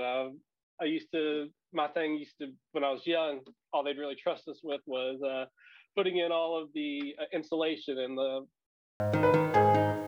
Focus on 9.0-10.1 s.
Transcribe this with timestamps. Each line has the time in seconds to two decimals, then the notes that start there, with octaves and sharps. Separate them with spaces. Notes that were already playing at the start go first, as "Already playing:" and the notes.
Already playing: G#2
9.13 D#3
9.23 B4
9.34 D#3
9.54 G#2 G#4
9.74 D#4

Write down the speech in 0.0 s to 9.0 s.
I've, I used to, my thing used to, when I was young, all they'd really trust us with was uh, putting in all of the uh, insulation and the,